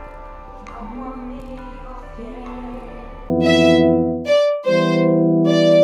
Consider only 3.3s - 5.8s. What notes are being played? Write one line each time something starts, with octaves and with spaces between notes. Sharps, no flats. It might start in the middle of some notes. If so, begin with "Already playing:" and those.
Already playing: F2 E3 B3 E4
E5
D5
E3 G3 B3 E4 C5
D5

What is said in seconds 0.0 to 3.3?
y como amigo fiel,